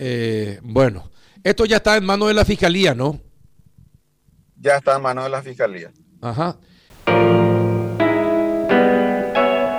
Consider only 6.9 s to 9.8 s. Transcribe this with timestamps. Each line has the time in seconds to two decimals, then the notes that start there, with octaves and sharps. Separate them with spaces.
7.07 A1 F3 A#4 D5
8.00 G#3 D#4 E4
8.69 G3 G#3 B3
9.35 B3 C#5 E5 G#5